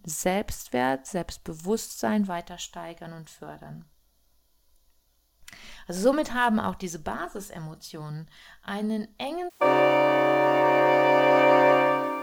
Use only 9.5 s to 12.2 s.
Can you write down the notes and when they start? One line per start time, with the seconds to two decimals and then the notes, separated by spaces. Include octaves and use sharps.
9.62 C#3 D#4 F#4 C5 D5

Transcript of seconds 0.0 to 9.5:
Selbstwert, Selbstbewusstsein weiter steigern und fördern. Also somit haben auch diese Basisemotionen einen engen